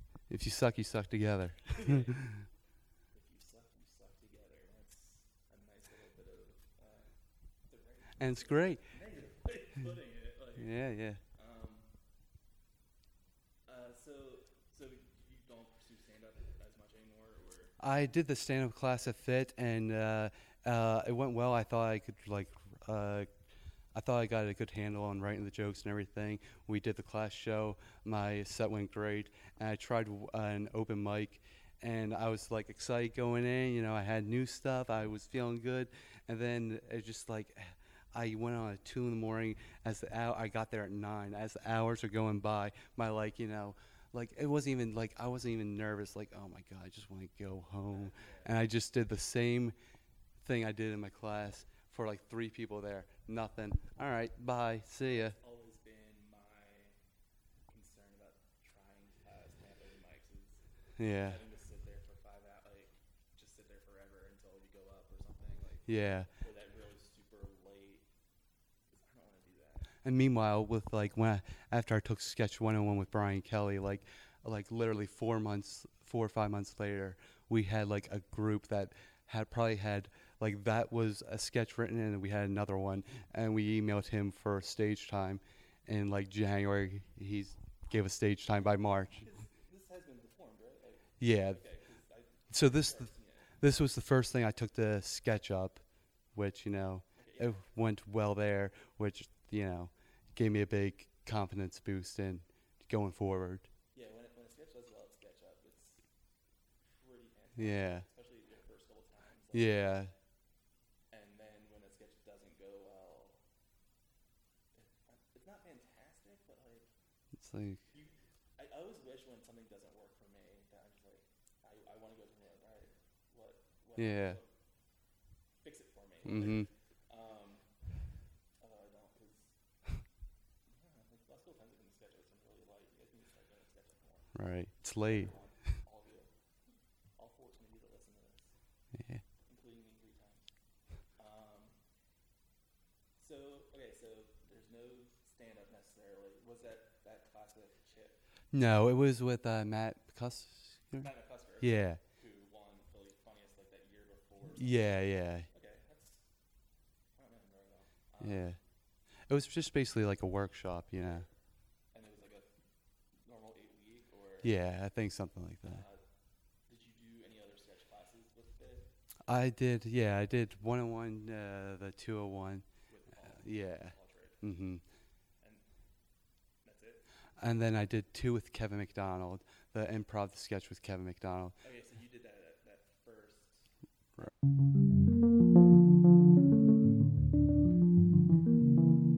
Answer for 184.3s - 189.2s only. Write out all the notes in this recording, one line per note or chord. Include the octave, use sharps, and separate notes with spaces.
C#3
C#3
G3
F2
A#3
A#3
F3
F3
D3
D3
F3
D3
C#4
A3
A3
A2
D3
D2
D4
D4
F3
F3
G2
D3
E3
A#3
C#3
E3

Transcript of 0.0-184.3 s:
If you suck, you suck together. if you suck, you suck together. That's a nice little bit of uh, the right And it's great. it. Like, Yeah, yeah. um, uh, so, so you don't pursue stand up as much anymore, or I did the stand-up class at PHIT, and uh, uh, it went well. I thought I could like, uh, I thought I got a good handle on writing the jokes and everything. We did the class show. My set went great, and I tried an open mic, and I was like excited going in. You know, I had new stuff. I was feeling good, and then it just like. I went on at two in the morning. As the hour, I got there at nine. As the hours are going by, my like you know, like it wasn't even like I wasn't even nervous. Like oh my god, I just want to go home. And I just did the same thing I did in my class for like three people there. Nothing. All right, bye. See ya. It's always been my concern about trying stand up open mics is Yeah, having to sit there for like just sit there forever until you go up or something, like yeah. or that really super late. 'cause I don't want to do that. And meanwhile, with like when I, after I took Sketch 101 with Brian Kelly, like like literally four months, four or five months later, we had like a group that had probably had like that was a sketch written and we had another one, and we emailed him for stage time, in like January. He's gave us stage time by March. This has been performed, right? Like, Yeah. okay, So this this was the first thing I took to SketchUp, which you know Okay, yeah. it went well there, which you know gave me a big confidence boost in going forward. Yeah, when, it, when a sketch does well at SketchUp, it's pretty fantastic. Yeah. Especially the first couple times. like, Yeah, And then when a sketch doesn't go well, it, it's not fantastic, but like, it's like you, I, always wish when something doesn't work for me that I'm just like, I, I want to go through like, all right, what, what, Yeah. what- fix it for me. hmm Um, although I don't, because yeah, like last couple times I've been in sketch, it's been really light. You guys need to start going to sketch more. right. It's late. Everyone, all of you, all 14 of you that listen to this, Yeah. including me three times. Um, so okay, so there's no stand up necessarily. Was that that that class with Chip, No, it was with uh, Matt Cuss. Matt McCusker, Yeah, who won Philly Funniest like that year before? yeah, yeah. Okay, that's I don't know very well. Um, yeah. It was just basically like a workshop, you know. And it was like a normal eight week, or Yeah, I think something like that. Uh, did you do any other sketch classes with PHIT? I did. Yeah, I did 101, uh, the 201. With Uh, yeah. Paul Trick? hmm And that's it? And then I did two with Kevin McDonald, the improv the sketch with Kevin McDonald. Okay, so you did that at that first. Right.